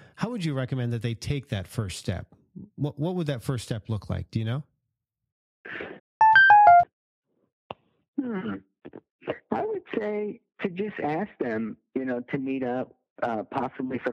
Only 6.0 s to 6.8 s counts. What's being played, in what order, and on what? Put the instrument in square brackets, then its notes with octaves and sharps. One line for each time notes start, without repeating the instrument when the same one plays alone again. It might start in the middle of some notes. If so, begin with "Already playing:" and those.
[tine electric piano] A5
G6
G#5
F5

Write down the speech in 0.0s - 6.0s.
How would you recommend that they take that first step? What what would that first step look like? Do you know?